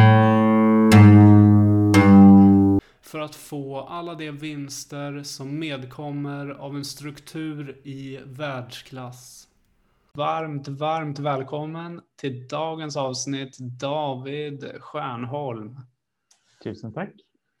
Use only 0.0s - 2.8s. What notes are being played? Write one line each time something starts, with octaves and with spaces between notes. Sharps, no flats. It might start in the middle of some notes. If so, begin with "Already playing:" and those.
Already playing: A2
G#2
G2